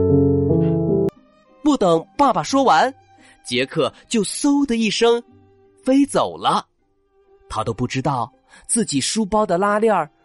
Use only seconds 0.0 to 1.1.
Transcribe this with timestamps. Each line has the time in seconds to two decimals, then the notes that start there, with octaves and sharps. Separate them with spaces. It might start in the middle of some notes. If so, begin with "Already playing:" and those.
Already playing: F#2 A4
0.09 C#3
0.49 E3
0.88 G3